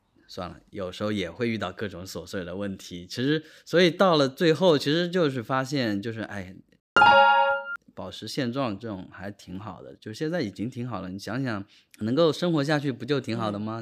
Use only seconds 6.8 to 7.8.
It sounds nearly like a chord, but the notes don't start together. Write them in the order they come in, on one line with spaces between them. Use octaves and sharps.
F6 G#5 A#5 C#5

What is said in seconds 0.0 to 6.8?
算了，有时候也会遇到各种琐碎的问题。其实，所以到了最后，其实就是发现，就是哎，